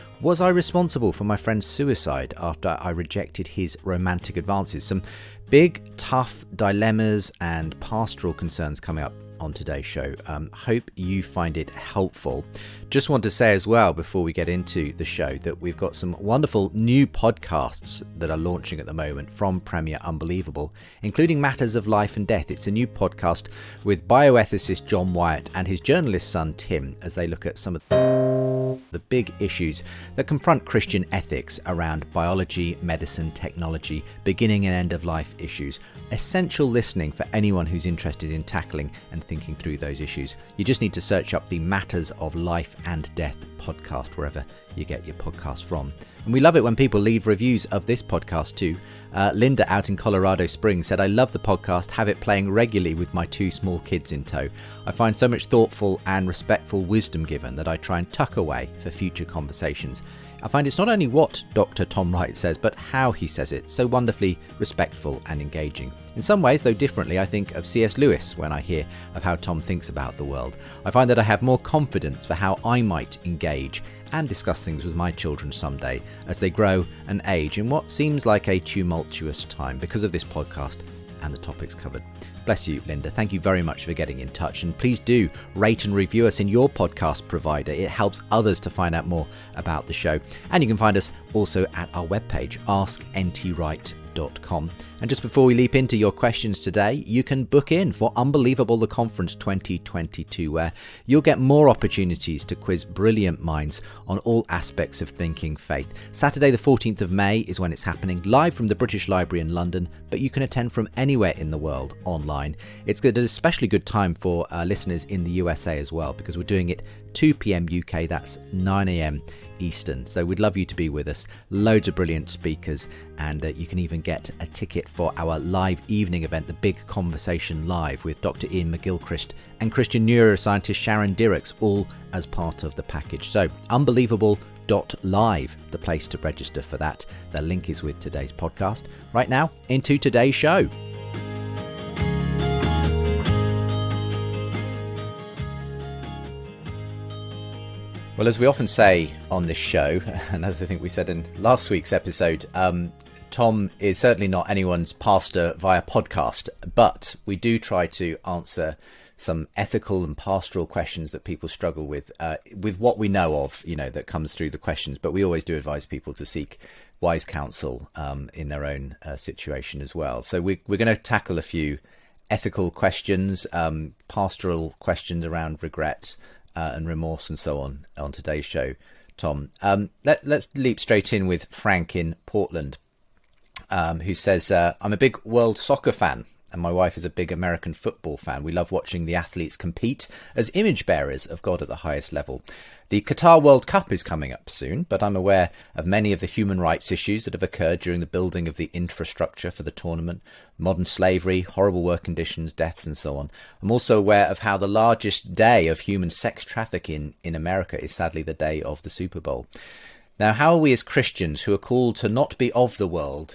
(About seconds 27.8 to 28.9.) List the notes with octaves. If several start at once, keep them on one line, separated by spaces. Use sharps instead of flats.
C3 D#5